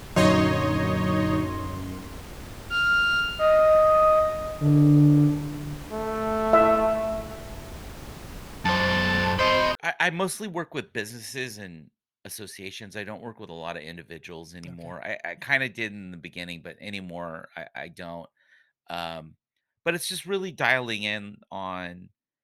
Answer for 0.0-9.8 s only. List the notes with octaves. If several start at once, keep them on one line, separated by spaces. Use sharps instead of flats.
F#2 A#2 D3 F#3 D#4 C#5 D#5 C6
F6
D#5
D3
A3
E5
F#2 C5 A5
C5 D#5 B5